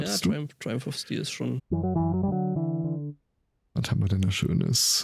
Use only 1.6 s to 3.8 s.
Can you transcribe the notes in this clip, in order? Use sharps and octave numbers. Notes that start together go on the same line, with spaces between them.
F#2 E3
F#3
F#2 E3
F#3
G3
D3 F#3
D3 E3
D3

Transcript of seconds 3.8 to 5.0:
Was haben wir denn da Schönes?